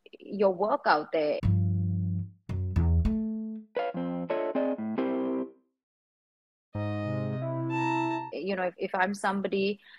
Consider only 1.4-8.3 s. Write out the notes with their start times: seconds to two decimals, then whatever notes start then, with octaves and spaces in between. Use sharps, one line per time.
1.43 G2 F3
2.49 F#2
2.76 E2
3.05 A3
3.77 B4 C#5 F5
3.94 F2 C4
4.30 D4 F4 A4 C#5 D#5 E5
4.55 C4 G#4 D5 D#5
4.78 A2
4.98 C4 E4 G4 A#4 C5
6.75 G#2 D#5
7.05 C3
7.42 E4
7.71 A5 A#5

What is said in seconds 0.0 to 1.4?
your work out there.